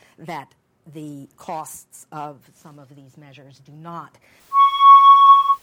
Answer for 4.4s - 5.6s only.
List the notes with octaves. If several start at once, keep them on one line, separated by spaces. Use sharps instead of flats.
C#6